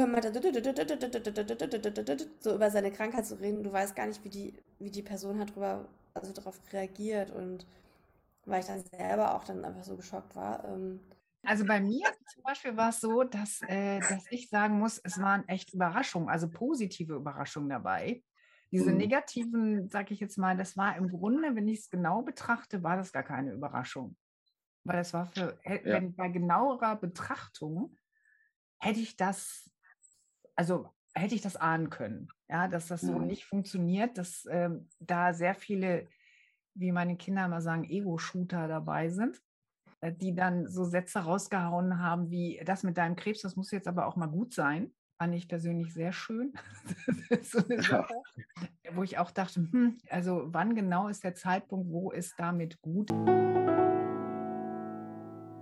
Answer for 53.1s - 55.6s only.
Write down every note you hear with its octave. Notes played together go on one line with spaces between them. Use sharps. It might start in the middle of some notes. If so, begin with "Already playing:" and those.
Already playing: A2 E3
F#4
F#4
E4
F#4